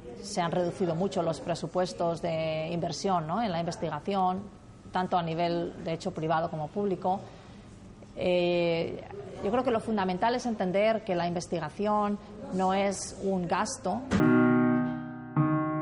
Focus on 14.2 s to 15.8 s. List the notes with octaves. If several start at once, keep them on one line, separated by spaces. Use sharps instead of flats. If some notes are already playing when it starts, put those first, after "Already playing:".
Already playing: B2 D#3
D#3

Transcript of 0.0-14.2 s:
se han reducido mucho los presupuestos de inversión ¿no? en la investigación, tanto a nivel, de hecho, privado como público. Eh, yo creo que lo fundamental es entender que la investigación no es un gasto,